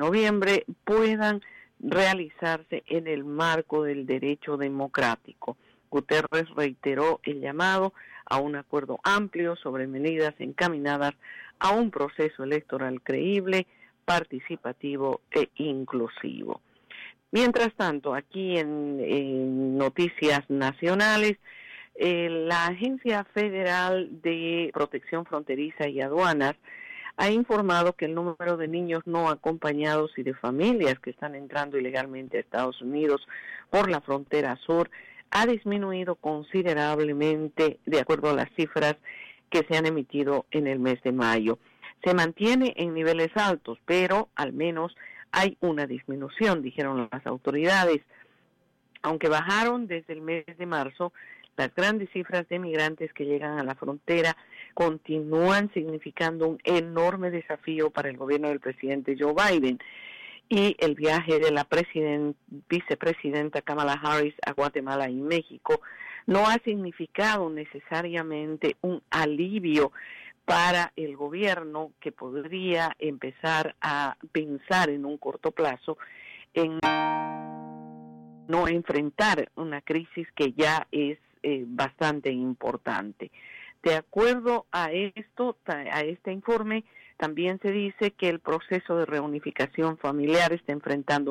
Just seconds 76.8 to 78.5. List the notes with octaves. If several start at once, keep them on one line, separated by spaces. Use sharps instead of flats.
D#3 A#3 G5